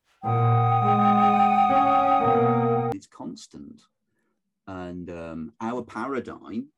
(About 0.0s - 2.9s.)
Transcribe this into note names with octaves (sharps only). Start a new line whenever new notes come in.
A#2 F#5 G5 D#6
G#3
C#4
B2 A#3